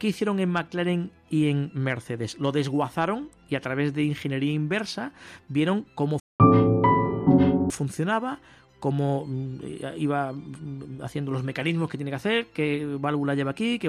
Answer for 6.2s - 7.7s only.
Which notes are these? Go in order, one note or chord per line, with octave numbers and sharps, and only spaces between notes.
A#1 A2 F3 A3 C4 D6
B5
F#1 F2 C#3 F#3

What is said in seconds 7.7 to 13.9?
funcionaba, cómo mm, iba mm, haciendo los mecanismos que tiene que hacer, qué válvula lleva aquí, qué